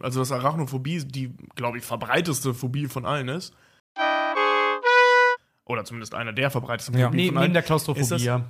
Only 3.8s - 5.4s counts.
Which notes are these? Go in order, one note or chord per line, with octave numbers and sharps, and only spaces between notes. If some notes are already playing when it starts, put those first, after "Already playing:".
D4 E4 D#5 G5
D4 G#4 C5 C#6
B4